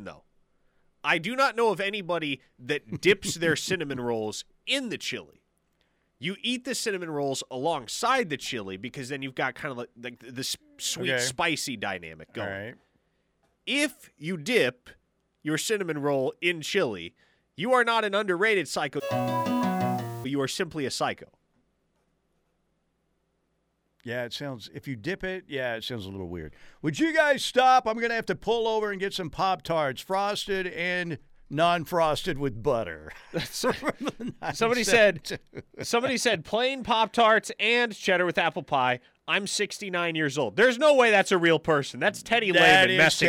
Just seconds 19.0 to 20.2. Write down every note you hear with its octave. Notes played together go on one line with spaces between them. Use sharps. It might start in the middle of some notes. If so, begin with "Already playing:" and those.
Already playing: C#5 E5
B2
E4
B3
F#3
B2
A#2